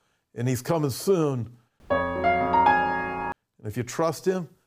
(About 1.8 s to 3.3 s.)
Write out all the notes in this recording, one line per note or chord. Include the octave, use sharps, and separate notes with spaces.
F2 C#5
F#3
F5
F2
A#5
F2 G#5